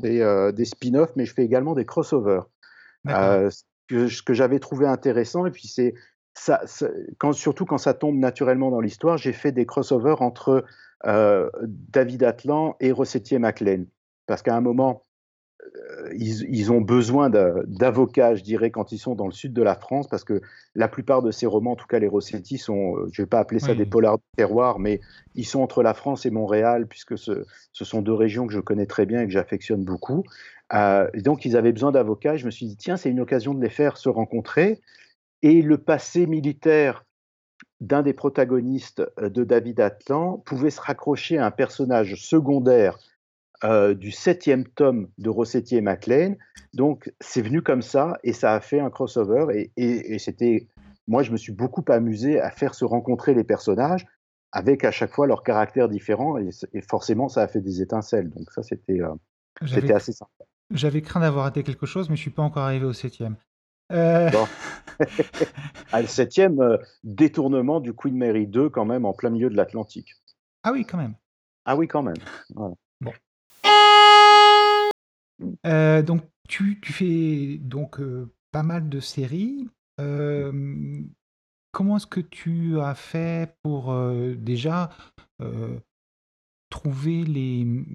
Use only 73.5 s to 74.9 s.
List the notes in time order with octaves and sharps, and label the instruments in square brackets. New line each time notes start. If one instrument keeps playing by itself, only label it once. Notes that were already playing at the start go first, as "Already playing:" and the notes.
[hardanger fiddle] G#4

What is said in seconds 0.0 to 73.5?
des, des spin-offs, mais je fais également des crossovers. ce que, que j'avais trouvé intéressant, et puis c'est ça, quand, surtout quand ça tombe naturellement dans l'histoire, j'ai fait des crossovers entre David Atlan et Rossetti et MacLean. Parce qu'à un moment, euh, ils, ont besoin d'avocats, je dirais, quand ils sont dans le sud de la France, parce que la plupart de ces romans, en tout cas les Rossetti, sont, euh, je ne vais pas appeler ça des polars de terroir, mais ils sont entre la France et Montréal, puisque ce, sont deux régions que je connais très bien et que j'affectionne beaucoup. Euh, donc ils avaient besoin d'avocats. Je me suis dit, tiens, c'est une occasion de les faire se rencontrer. Et le passé militaire d'un des protagonistes de David Atlan pouvait se raccrocher à un personnage secondaire euh, du septième tome de Rossetti et MacLean. Donc, c'est venu comme ça et ça a fait un crossover. Et, c'était, moi, je me suis beaucoup amusé à faire se rencontrer les personnages. avec à chaque fois leur caractère différent, et, forcément, ça a fait des étincelles. Donc ça, c'était c'était assez sympa. J'avais craint d'avoir raté quelque chose, mais je suis pas encore arrivé au septième. Euh... ah, le septième, détournement du Queen Mary 2 quand même en plein milieu de l'Atlantique. Ah oui, quand même. Ah oui, quand même. Bon.